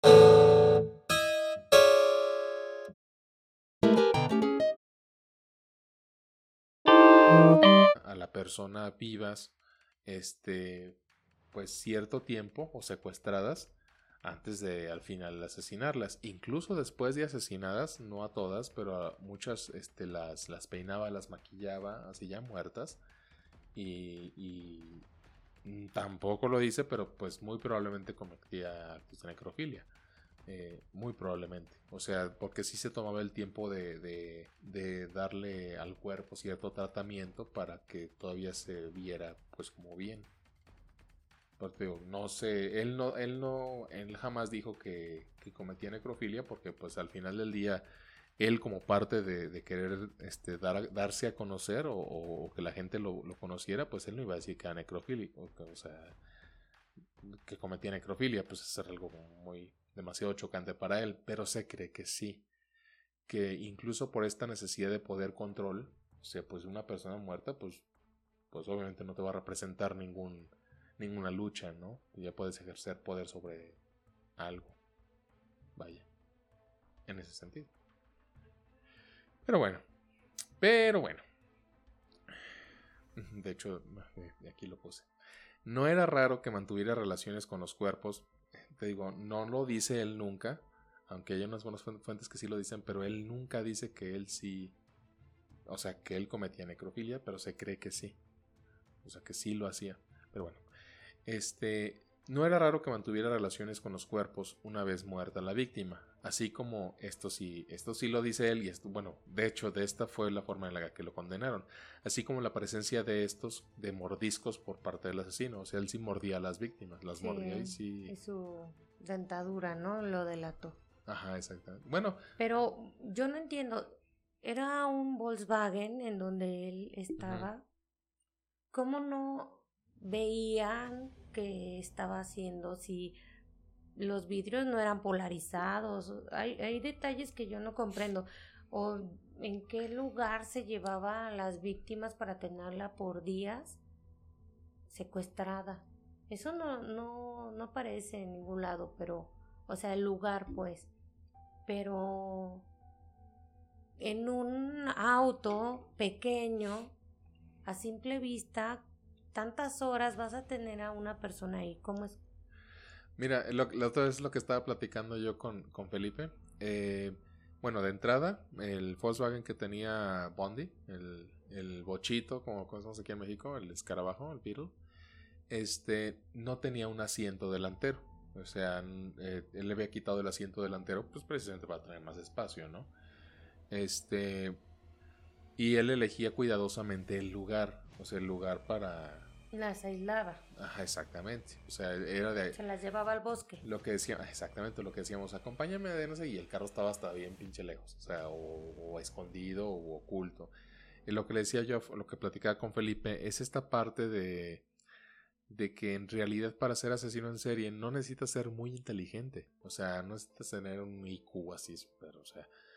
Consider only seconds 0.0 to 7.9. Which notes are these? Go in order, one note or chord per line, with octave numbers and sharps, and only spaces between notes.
E2 A2 D3 B3
E4 D#5
F4 G#4 C#5 D5 E5
G#3 A3 E4 G4 A#4 B4
G4 A#4 B4 G#5 A5
B2 D3 B3 D4 G5 A#5
A3 C#4 G4
C#4 G#4
D#5
D#4 E4 G4 A4 C5
E3
G3 D5 D#5 C6